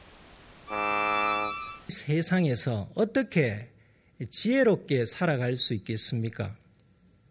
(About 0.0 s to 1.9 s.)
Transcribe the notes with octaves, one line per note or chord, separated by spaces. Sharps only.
G#2 D6 E6